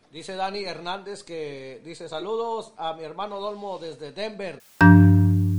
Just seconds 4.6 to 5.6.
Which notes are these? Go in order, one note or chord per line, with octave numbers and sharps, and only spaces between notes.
G2 F3 D4 G6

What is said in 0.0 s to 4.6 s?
Dice Dani Hernández que dice saludos a mi hermano Dolmo desde Denver.